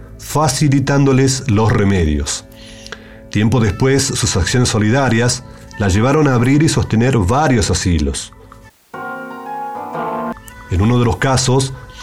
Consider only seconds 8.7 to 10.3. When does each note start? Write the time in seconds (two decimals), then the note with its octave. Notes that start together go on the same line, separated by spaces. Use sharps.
8.94 C4 F#4 A#4
9.30 A#5
9.46 G#5
9.75 B3 D4 E4
9.93 E3 F3 A3 A#3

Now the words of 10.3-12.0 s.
En uno de los casos,